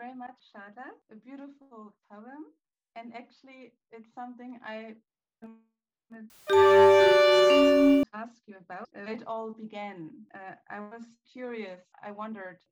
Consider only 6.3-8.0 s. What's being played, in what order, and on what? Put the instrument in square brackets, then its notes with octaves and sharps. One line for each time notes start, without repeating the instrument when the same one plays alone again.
[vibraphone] G4 A5 [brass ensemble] D5
[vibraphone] F#4
C#4